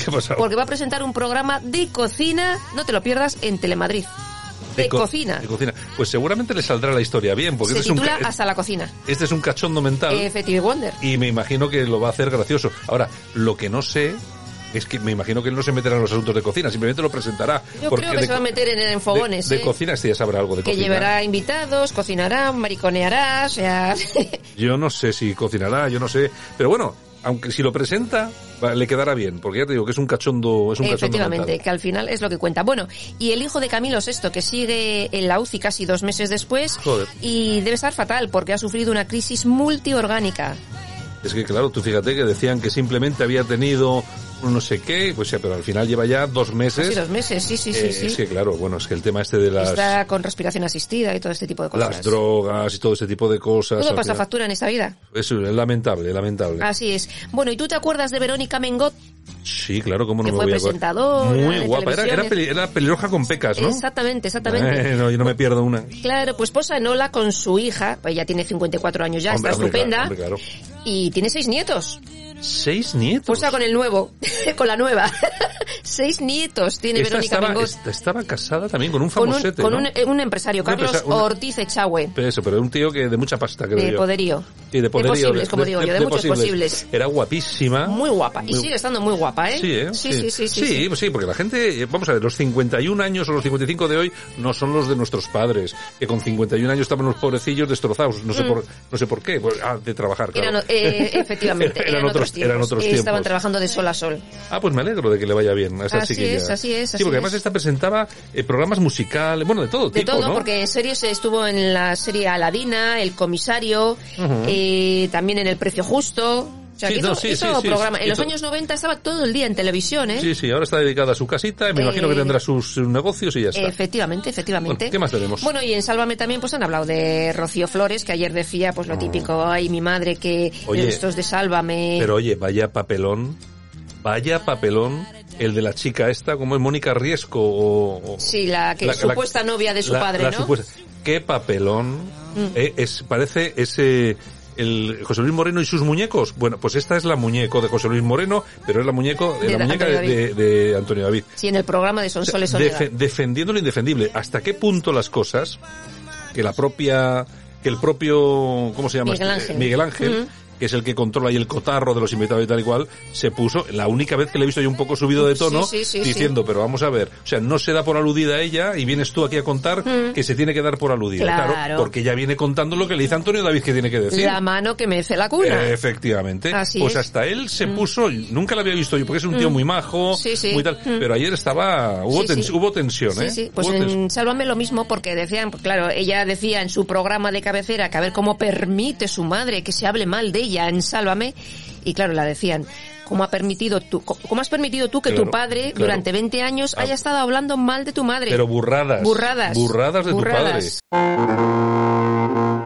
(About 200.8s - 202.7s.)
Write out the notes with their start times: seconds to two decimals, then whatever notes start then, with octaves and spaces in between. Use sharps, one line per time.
200.93 F3
201.17 A#2
201.27 A2
201.37 A#2
202.28 C3
202.34 A#2